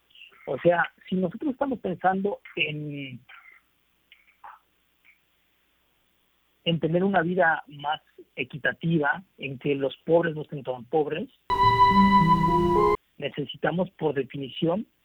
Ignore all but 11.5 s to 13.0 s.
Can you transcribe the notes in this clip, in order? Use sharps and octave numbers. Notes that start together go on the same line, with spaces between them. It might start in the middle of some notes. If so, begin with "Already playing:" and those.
Already playing: G4 B5
A2
G3
E3
F4 B5
G#4 C6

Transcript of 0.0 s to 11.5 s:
O sea, si nosotros estamos pensando en en tener una vida más equitativa, en que los pobres no estén tan pobres,